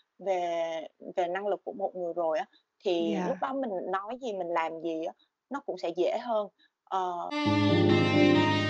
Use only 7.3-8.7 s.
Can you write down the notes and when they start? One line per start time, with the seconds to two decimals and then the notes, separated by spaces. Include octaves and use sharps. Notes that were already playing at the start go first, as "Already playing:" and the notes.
Already playing: D4
7.45 G#2
7.68 F3 G#3 D#4 G4
7.90 D#3 C4
8.12 G3 D4 F4
8.35 G#2 D#4